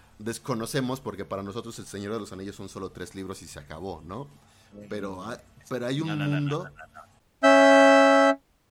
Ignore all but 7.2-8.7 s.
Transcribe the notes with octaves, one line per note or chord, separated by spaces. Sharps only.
C#4 E5 E6 G6